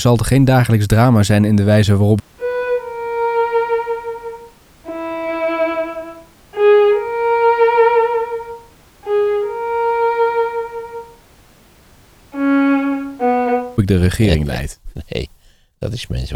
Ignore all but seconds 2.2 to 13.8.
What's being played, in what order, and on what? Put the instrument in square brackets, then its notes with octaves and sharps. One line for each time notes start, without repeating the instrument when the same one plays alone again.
[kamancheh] B4
A#4
E4
G#4
A#4
G#4
A#4
C#4
B3